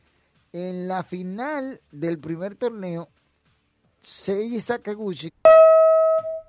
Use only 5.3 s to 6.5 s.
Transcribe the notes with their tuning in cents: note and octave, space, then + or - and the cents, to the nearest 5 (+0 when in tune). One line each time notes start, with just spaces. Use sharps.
E5 -45